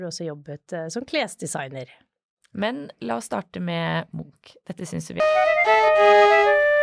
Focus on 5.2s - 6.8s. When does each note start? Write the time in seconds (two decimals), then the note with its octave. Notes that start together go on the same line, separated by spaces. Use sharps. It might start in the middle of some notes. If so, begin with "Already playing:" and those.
Already playing: D#5
5.34 F#5
5.45 E5
5.55 F5
5.65 A4 E5
5.81 D#5
5.97 G#4
6.29 E5
6.45 D5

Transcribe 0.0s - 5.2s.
du også jobbet eh, som klesdesigner. Men la oss starte med Munch. Dette syns vi